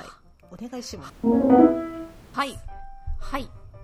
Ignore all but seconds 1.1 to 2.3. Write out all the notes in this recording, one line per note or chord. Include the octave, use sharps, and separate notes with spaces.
A#3
C#4
C4
B3
E4